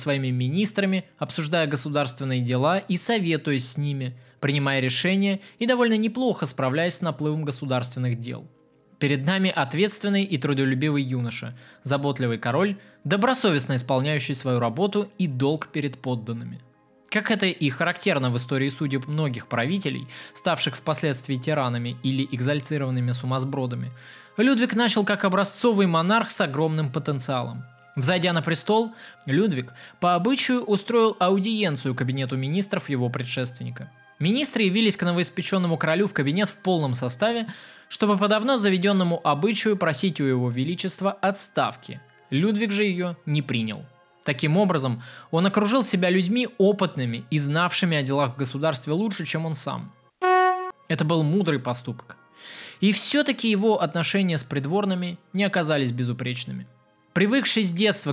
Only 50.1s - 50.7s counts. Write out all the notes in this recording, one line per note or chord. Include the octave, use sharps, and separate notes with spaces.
F#4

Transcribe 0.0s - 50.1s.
своими министрами, обсуждая государственные дела и советуясь с ними, принимая решения и довольно неплохо справляясь с наплывом государственных дел– Перед нами ответственный и трудолюбивый юноша, заботливый король, добросовестно исполняющий свою работу и долг перед подданными. Как это и характерно в истории судеб многих правителей, ставших впоследствии тиранами или экзальцированными сумасбродами, Людвиг начал как образцовый монарх с огромным потенциалом. Взойдя на престол, Людвиг по обычаю устроил аудиенцию кабинету министров его предшественника. Министры явились к новоиспеченному королю в кабинет в полном составе, чтобы по давно заведенному обычаю просить у его величества отставки. Людвиг же ее не принял. Таким образом, он окружил себя людьми опытными и знавшими о делах в государстве лучше, чем он сам.